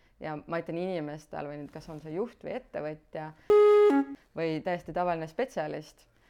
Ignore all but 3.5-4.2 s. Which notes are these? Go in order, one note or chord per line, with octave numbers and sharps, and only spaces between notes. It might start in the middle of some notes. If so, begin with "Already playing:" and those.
Already playing: G#4
C#4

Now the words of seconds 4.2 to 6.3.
või täiesti tavaline spetsialist,